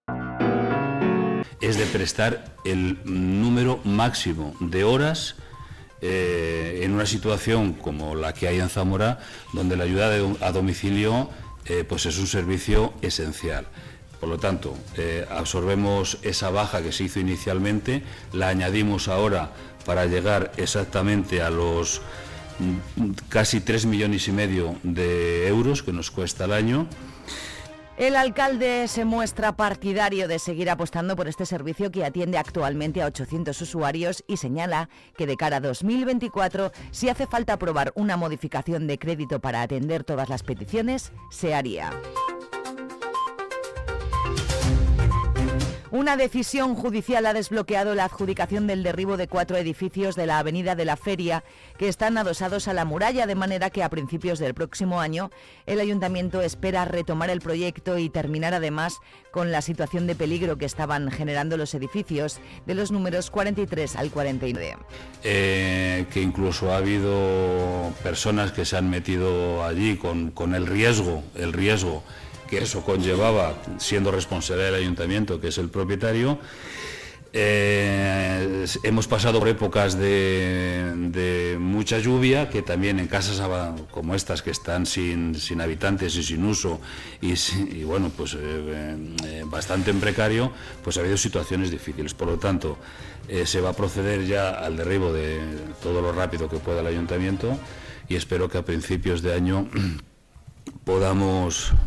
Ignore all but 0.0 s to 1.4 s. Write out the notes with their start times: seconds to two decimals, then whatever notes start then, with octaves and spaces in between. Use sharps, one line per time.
0.08 B1
0.40 A#2 G3 B3 E4
0.70 C#3
1.01 F#3 A3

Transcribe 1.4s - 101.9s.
es de prestar el número máximo de horas eh, en una situación como la que hay en Zamora, donde la ayuda a domicilio eh, pues es un servicio esencial. Por lo tanto, eh, absorbemos esa baja que se hizo inicialmente, la añadimos ahora para llegar exactamente a los mm, casi 3 millones y medio de euros que nos cuesta el año. El alcalde se muestra partidario de seguir apostando por este servicio que atiende actualmente a 800 usuarios y señala que de cara a 2024, si hace falta aprobar una modificación de crédito para atender todas las peticiones, se haría. Una decisión judicial ha desbloqueado la adjudicación del derribo de cuatro edificios de la Avenida de la Feria que están adosados a la muralla, de manera que a principios del próximo año el ayuntamiento espera retomar el proyecto y terminar además con la situación de peligro que estaban generando los edificios de los números 43 al 49. eh, que incluso ha habido personas que se han metido allí con, con el riesgo, el riesgo que eso conllevaba, siendo responsable del ayuntamiento, que es el propietario. Eh, hemos pasado por épocas de, mucha lluvia, que también en casas como estas que están sin, sin habitantes y sin uso y, bueno, pues eh, eh, bastante en precario, pues ha habido situaciones difíciles. Por lo tanto, se va a proceder ya al derribo de todo lo rápido que pueda el ayuntamiento y espero que a principios de año podamos,